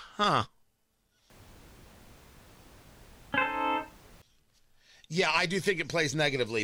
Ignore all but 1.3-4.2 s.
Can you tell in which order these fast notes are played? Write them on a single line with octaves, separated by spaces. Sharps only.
C#4 C5 A4 D#4